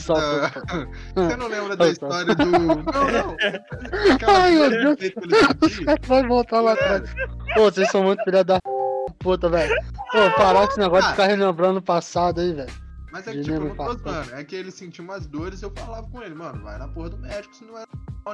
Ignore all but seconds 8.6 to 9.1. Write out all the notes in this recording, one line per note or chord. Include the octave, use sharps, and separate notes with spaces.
G4 C5 G5
G#5